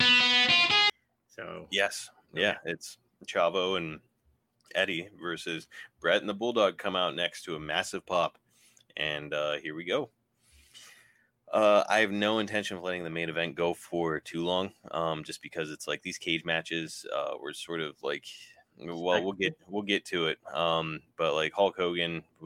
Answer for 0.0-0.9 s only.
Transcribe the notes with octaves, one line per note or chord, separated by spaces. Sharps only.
B3
B3
F4
G#4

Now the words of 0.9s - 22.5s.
So Yes. Yeah. It's Chavo and Eddie versus Bret and the Bulldog come out next to a massive pop. And uh, here we go. Uh, I have no intention of letting the main event go for too long, um, just because it's like these cage matches uh, were sort of like, well, we'll get we'll get to it. Um, but like Hulk Hogan,